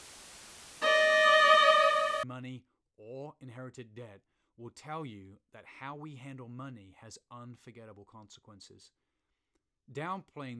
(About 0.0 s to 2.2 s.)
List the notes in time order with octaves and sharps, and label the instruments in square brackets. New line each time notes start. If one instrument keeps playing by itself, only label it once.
[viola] D5 D#5